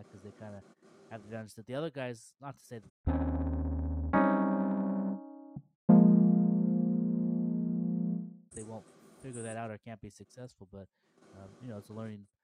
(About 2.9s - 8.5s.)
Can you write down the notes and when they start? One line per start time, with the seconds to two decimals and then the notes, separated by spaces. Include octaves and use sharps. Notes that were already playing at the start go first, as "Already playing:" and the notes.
3.07 D#2 C4 C#4
4.13 F#3 G3 C4 C#4 D#4
5.89 F3 G#3 A#3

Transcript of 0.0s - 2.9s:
because they kind of have the advantage that the other guys. Not to say that